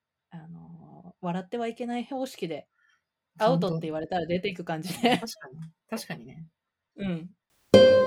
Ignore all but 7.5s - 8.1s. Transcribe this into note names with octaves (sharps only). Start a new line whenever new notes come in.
C5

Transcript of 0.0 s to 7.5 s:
あのー笑ってはいけない方式で、アウトって言われたら出ていく感じで。確かに。確かにね。うん。